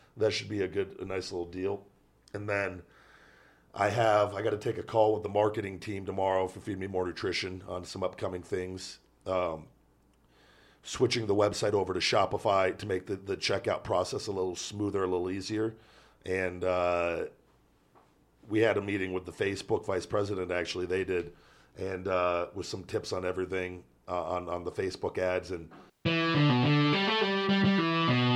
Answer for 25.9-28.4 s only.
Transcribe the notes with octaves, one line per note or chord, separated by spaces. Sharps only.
E3
D3
B2
D3
G3
A3
G3
G3
G3
E3
B2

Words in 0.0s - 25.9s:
That should be a good, a nice little deal. And then I have I got to take a call with the marketing team tomorrow for Feed Me More Nutrition on some upcoming things. Um, switching the website over to Shopify to make the, the checkout process a little smoother, a little easier. And uh, we had a meeting with the Facebook vice president, actually, they did, and uh, with some tips on everything uh, on, on the Facebook ads and,